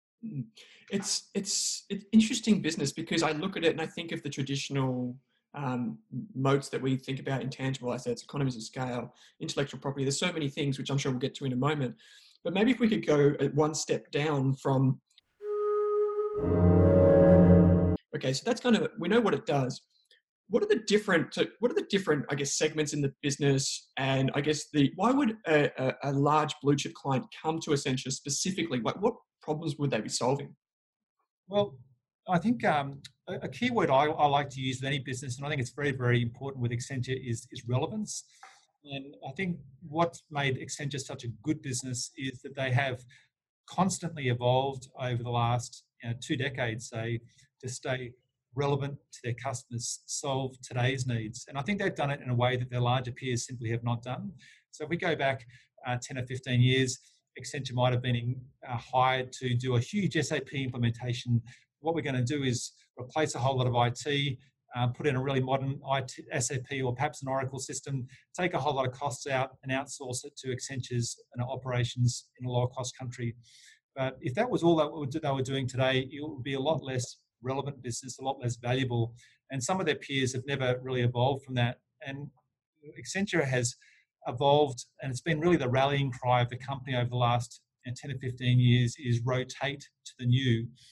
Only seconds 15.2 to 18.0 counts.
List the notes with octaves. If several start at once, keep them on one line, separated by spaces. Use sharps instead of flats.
G#4
F#1 F2 D#3
C#5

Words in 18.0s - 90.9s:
okay, so that's kind of we know what it does what are the different what are the different i guess segments in the business? And i guess the why would a, a, a large blue chip client come to accenture specifically? Like what problems would they be solving? Well i think um, a, a key word I, I, like to use with any business and i think it's very very important with accenture is, is relevance. And i think what's made accenture such a good business is that they have constantly evolved over the last you know, two decades say to stay relevant to their customers, solve today's needs. And I think they've done it in a way that their larger peers simply have not done. So if we go back uh, 10 or 15 years, Accenture might have been uh, hired to do a huge SAP implementation. What we're going to do is replace a whole lot of IT, uh, put in a really modern IT, SAP or perhaps an Oracle system, take a whole lot of costs out and outsource it to Accenture's and operations in a lower cost country. But if that was all that they were doing today, it would be a lot less relevant business, a lot less valuable. And some of their peers have never really evolved from that. And Accenture has evolved, and it's been really the rallying cry of the company over the last 10 or 15 years is rotate to the new.